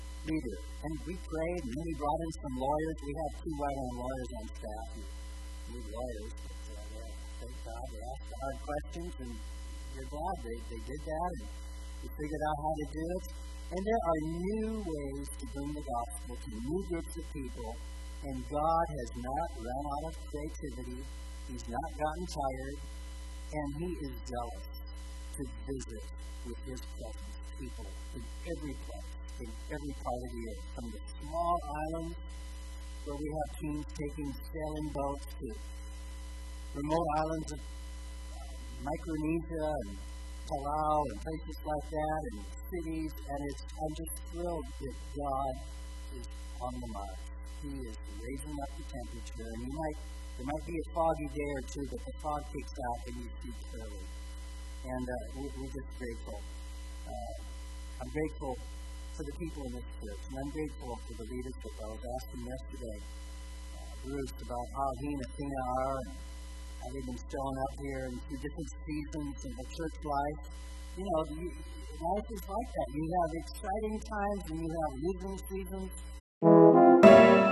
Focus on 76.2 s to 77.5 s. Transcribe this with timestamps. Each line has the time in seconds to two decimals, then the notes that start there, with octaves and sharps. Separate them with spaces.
76.43 E3 G#3
76.73 C4 F4
77.03 A#2 G3 A#3 C#5 E5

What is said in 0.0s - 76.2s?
leader. And we prayed, and then we brought in some lawyers. We have two YWAM lawyers on staff need lawyers. God they asked the hard questions, and we're glad they, they did that. And we figured out how to do it. And there are new ways to bring the gospel to new groups of people. And God has not run out of creativity. He's not gotten tired. And He is zealous to visit with His presence people in every place, in every part of the earth. From the small islands where we have teams taking sailing boats to remote islands of Micronesia and Palau and places like that, and cities, and it's, I'm just thrilled that God is on the march. He is raising up the temperature, and you might there might be a foggy day or two, but the fog kicks out and you see clearly. And uh, we, we're just grateful. Uh, I'm grateful for the people in this church, and I'm grateful for the leadership. I was asking yesterday, uh, Bruce, about how he and Athena are, and how they've been showing up here and through different seasons in the church life. You know, you, life is like that. You have exciting times and you have losing seasons,